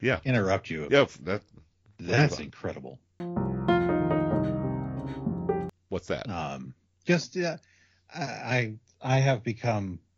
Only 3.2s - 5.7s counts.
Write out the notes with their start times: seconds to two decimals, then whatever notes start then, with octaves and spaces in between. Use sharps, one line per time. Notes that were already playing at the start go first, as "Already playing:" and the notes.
Already playing: F3
3.36 C2
3.68 F2 F4
3.89 D#4
4.00 D#3
4.11 D#4
4.31 C2 D#4
4.63 C3
4.95 C#3
5.26 F2
5.49 G4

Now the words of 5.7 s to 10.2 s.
What's that? Um, just yeah, I I have become